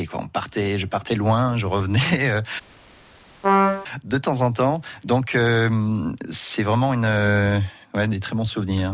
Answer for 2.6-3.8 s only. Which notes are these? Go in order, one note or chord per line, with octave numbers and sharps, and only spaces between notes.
G3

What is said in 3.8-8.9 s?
de temps en temps. Donc c'est vraiment une, ouais, des très bons souvenirs.